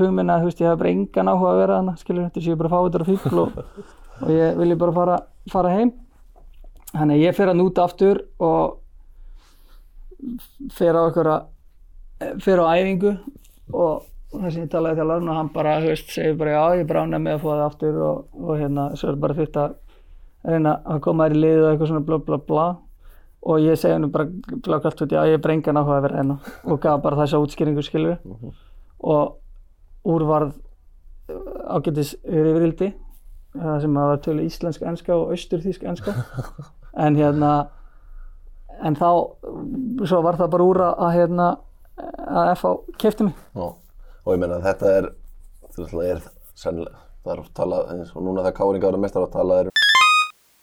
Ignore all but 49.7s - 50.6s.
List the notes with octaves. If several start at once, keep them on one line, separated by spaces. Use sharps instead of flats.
A6
G#6
A6
C6
D#6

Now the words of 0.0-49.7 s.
hugminn að, þú veist, ég hef bara engan áhuga að vera þarna, skilur, þetta sé ég bara að fá þetta á fíkl og, og ég vil ég bara fara, fara heim. Þannig að ég fer að núta aftur og fer á einhverja, fer á æfingu og það sem ég talaði þjálfarinn og hann bara, þú veist, segir bara já, ég brána með að fá það aftur og, og hérna, svo er bara þurft að reyna að koma þér í liðið og eitthvað svona bla bla bla. Og ég segi henni bara blákalt út, já ég er bara engan áhuga að vera hérna. Og gaf bara þessa útskýringu skilur og úr varð uh, ágætis yfirildi það sem að var tölu íslensk enska og austurþísk enska. En hérna en þá svo var það bara úr að hérna að FH kefti mig Já. Og ég meina þetta er, þetta er sennilega, það er oft talað, eins og núna þegar Káringa verður mestar að tala er